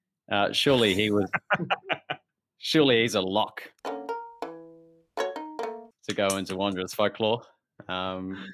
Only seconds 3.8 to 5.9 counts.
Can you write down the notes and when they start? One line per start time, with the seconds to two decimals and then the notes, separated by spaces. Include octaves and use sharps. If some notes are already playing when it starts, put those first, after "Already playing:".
3.85 D3 A#3 C#4
4.09 A#4
4.42 E3
5.17 A3 F#4 C#5
5.36 D#4
5.59 A3 A#3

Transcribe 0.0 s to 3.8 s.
Uh, surely he was. surely he's a lock